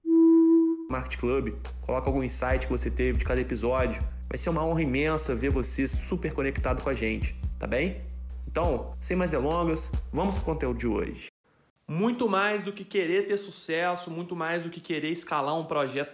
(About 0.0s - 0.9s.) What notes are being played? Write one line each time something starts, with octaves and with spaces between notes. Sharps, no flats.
E4